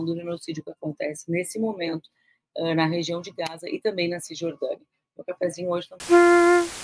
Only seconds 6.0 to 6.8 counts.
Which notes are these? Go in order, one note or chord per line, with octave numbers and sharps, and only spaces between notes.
F4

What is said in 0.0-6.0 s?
do genocídio que acontece nesse momento uh, na região de Gaza e também na Cisjordânia. O cafezinho hoje está um